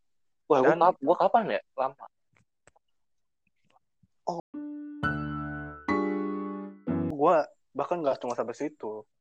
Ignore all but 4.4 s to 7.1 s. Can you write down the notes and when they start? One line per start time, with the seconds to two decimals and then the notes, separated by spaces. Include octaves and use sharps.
4.54 D4
5.03 D2 D4 E6 F#6
5.88 G3 D4 F4 G#4 C#6 B6
6.87 F#2 E3 B3